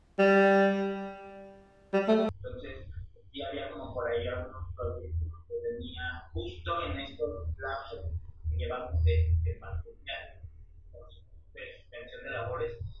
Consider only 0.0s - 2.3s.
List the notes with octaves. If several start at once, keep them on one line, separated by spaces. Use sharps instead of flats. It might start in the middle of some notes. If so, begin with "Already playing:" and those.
G3
G3
A3